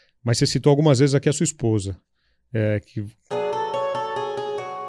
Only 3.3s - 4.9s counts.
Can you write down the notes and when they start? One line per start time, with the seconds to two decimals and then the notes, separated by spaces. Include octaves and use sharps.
3.31 F#3 B3 D4 G#4
3.53 A4
3.74 C#5
3.95 A4
4.16 G#4
4.37 G#4
4.58 F#4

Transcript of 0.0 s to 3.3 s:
mas você citou algumas vezes aqui a sua esposa é, que,